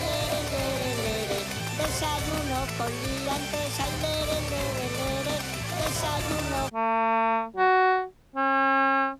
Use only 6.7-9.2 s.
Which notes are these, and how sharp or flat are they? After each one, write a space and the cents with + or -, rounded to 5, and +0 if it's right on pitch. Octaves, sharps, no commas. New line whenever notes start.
A3 +45
F#4 +10
C#4 -45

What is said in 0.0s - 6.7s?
lere, lere, lere. Desayuno con liantes, ay, lere, lere, lere. Desayuno